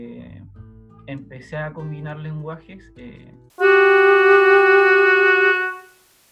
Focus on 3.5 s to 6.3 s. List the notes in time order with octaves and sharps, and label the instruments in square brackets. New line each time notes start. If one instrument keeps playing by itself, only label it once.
[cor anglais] F#4 [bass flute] G4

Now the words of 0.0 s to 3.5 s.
empecé a combinar lenguajes.